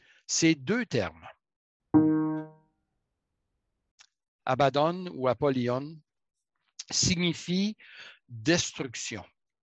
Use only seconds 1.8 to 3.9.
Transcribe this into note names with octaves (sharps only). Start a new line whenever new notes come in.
D#3